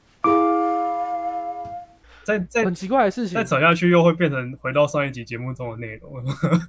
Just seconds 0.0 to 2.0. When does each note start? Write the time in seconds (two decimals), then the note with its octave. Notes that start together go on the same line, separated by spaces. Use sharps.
0.24 E4 G#4 F5 D6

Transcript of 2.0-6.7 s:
再再很奇怪的事情再。扯下去，又会变成回到上一集节目中的内容。